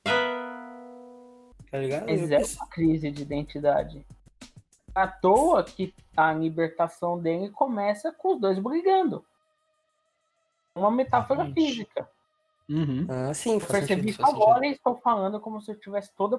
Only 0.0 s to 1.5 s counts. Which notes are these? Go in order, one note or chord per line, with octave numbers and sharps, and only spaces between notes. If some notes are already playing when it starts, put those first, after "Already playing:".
B3 A#4 B4 E5 F5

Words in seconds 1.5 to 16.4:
tá ligado? Mas é uma crise de identidade à toa que a libertação dele começa com os dois brigando. Uma metáfora Gente. física. Uhum. Ah, sim, eu percebi isso agora e estou falando como se eu tivesse toda a